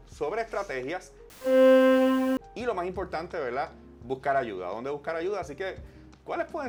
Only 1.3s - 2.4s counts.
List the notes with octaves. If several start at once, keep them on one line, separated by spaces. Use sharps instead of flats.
C4 C5